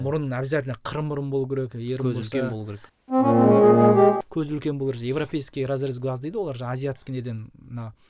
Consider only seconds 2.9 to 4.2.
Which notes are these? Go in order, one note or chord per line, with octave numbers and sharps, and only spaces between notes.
C4
A#2 C#4
G#3 C4
C#4
A#2 G#4
G#3 G#4
G#3 G4